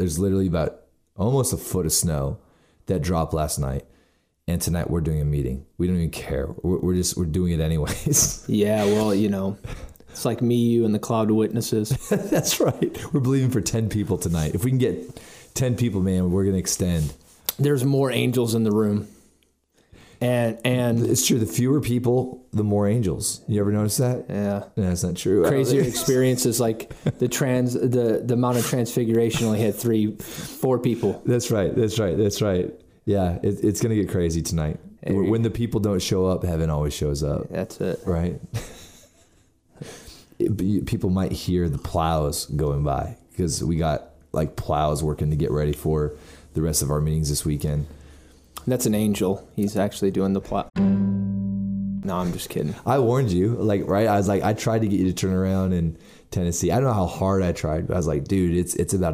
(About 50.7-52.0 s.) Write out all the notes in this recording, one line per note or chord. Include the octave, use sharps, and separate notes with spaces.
G#1 G3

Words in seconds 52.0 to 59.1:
No, I'm just kidding. I warned you, like, right? I was like, I tried to get you to turn around in Tennessee. I don't know how hard I tried, but I was like, dude, it's it's about